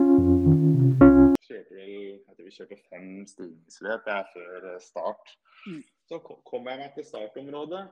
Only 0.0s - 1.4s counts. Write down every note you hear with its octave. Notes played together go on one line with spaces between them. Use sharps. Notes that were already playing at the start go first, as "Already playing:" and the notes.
Already playing: C#4 F4
F2
D#3
C3
C2 C#4 F4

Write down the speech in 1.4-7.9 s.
Kjørte vel, jeg tror vi kjørte fem stigningsløp før eh, start. Mm. Så kom jeg meg til startområdet.